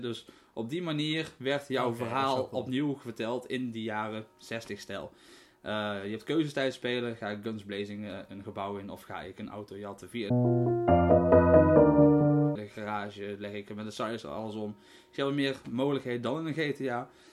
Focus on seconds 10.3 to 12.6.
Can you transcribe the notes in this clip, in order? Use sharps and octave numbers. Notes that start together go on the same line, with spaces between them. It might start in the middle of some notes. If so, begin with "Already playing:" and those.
Already playing: B2
F4
F4
F2 D5 F5
F2 B4 D#5
F2 B4 D#5
D#3 B4 D#5
D2 A#4 D5
D3
D3